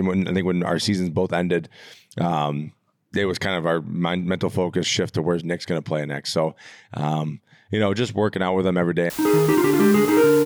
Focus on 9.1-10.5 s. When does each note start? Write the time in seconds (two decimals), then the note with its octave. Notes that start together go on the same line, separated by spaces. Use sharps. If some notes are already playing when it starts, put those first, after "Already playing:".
9.19 D#4
9.25 G#4
9.33 D#3
9.48 D#4 G4
9.57 F4
9.64 D3 G4
9.73 F4
9.79 G#3 G4
9.94 D3 G#4
10.08 D#4 G#4
10.17 A#4
10.23 D3